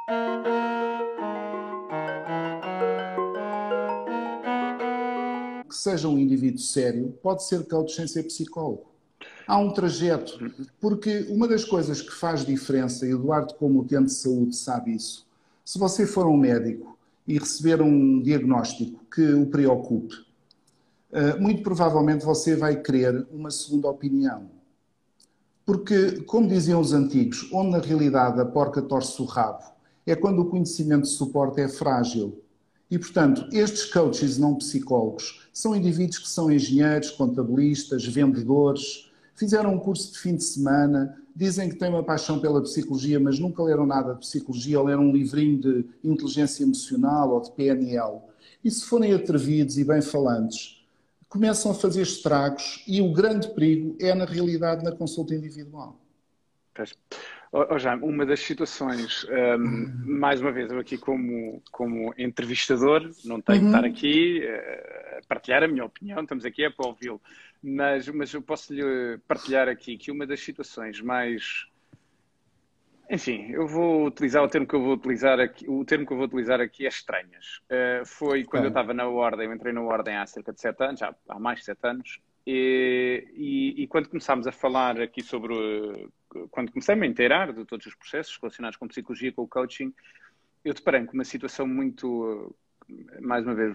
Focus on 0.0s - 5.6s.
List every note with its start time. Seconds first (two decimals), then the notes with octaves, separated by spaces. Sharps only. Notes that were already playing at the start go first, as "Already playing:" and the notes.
Already playing: A#5
0.08 A#3 E5
0.27 F#4
0.45 A#3 A#4
0.63 A#4
0.81 A#4
0.99 A#4
1.18 G#3 E4
1.35 F#5
1.53 F#4
1.72 F#4
1.90 D#3 G#5
2.08 C#5
2.26 E3 G#5
2.45 B5
2.63 F#3 B5
2.81 A#4
2.99 C#5
3.18 F#4
3.35 G#3 C#5
3.53 G#5
3.71 B4
3.89 A#5
4.07 A#3 E4
4.26 G#5
4.44 B3 C#5
4.62 G#4
4.79 B3 A#4
4.98 A#4
5.17 G#4
5.34 G#5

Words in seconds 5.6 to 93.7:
que seja um indivíduo sério pode ser coach sem ser psicólogo. Há um trajeto, porque uma das coisas que faz diferença, e Eduardo, como utente de saúde, sabe isso, se você for um médico e receber um diagnóstico que o preocupe, eh, muito provavelmente você vai querer uma segunda opinião. Porque, como diziam os antigos, onde na realidade a porca torce o rabo, é quando o conhecimento de suporte é frágil. E, portanto, estes coaches não psicólogos são indivíduos que são engenheiros, contabilistas, vendedores, fizeram um curso de fim de semana, dizem que têm uma paixão pela psicologia, mas nunca leram nada de psicologia ou leram um livrinho de inteligência emocional ou de PNL. E se forem atrevidos e bem falantes, começam a fazer estragos e o grande perigo é, na realidade, na consulta individual. Oh, Jaime, uma das situações, um, mais uma vez, eu aqui como, como entrevistador, não tenho uhum. que estar aqui uh, a partilhar a minha opinião, estamos aqui é para ouvi-lo, mas, mas eu posso-lhe partilhar aqui que uma das situações mais. Enfim, eu vou utilizar o termo que eu vou utilizar aqui, o termo que eu vou utilizar aqui é estranhas. Uh, foi quando eu estava na Ordem, eu entrei na Ordem há cerca de sete anos, já há mais de sete anos, e, e, e, quando começámos a falar aqui sobre. Quando comecei a me inteirar de todos os processos relacionados com psicologia, com o coaching, eu deparei com uma situação muito. Mais uma vez,